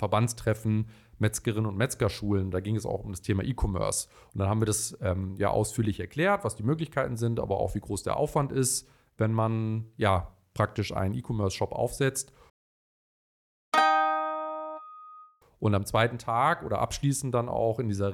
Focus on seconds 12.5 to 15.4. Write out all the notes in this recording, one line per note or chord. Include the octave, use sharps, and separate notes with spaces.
D#4 G5 D#6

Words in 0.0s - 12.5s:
Verbandstreffen Metzgerinnen und Metzger schulen. Da ging es auch um das Thema E-Commerce. Und dann haben wir das ähm, ja ausführlich erklärt, was die Möglichkeiten sind, aber auch wie groß der Aufwand ist, wenn man ja praktisch einen E-Commerce-Shop aufsetzt.